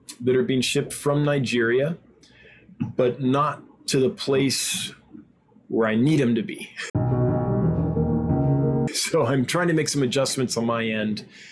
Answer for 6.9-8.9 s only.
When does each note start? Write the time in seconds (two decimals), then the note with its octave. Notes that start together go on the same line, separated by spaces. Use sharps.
6.95 B1
7.11 B2
7.28 B1
7.45 G3
7.62 E1
7.78 D#2
7.96 A#3
8.12 D#3
8.29 C#2
8.46 C#3
8.63 A#3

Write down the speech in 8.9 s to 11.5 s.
So I'm trying to make some adjustments on my end